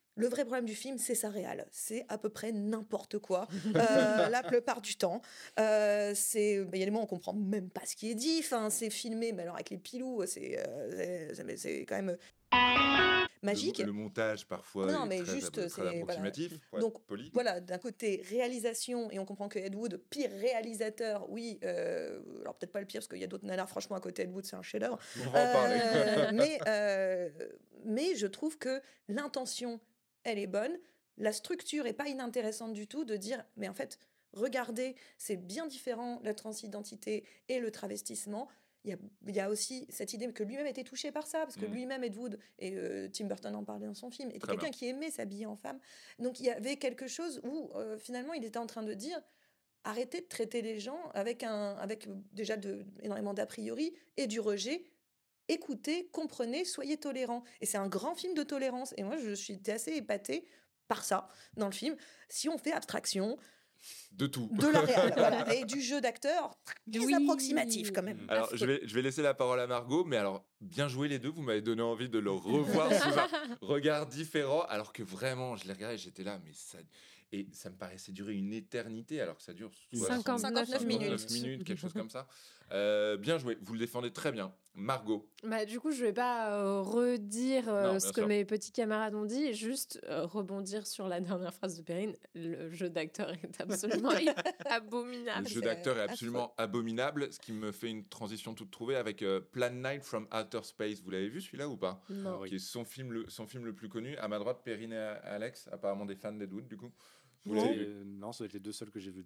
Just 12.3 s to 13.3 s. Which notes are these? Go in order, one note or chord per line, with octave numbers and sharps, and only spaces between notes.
B3 B5
C#4 D#6
G#6
F#4 F#6